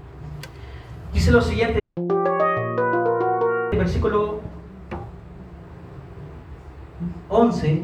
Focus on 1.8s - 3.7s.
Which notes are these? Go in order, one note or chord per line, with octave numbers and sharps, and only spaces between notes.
F3
G4
C#5
D#5
A#2
B4
F4
A#4
F#4
A#4